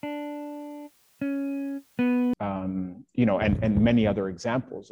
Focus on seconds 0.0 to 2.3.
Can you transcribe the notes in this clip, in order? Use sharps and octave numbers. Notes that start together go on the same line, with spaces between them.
D4
C#4
B3